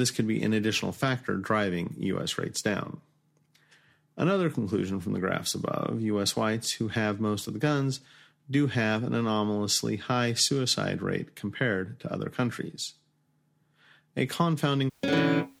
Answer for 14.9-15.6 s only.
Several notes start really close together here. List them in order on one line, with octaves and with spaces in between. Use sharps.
C#4 D3 E3 B2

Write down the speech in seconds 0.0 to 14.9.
this could be an additional factor driving U.S. rates down. Another conclusion from the graphs above U.S. whites who have most of the guns do have an anomalously high suicide rate compared to other countries. A confounding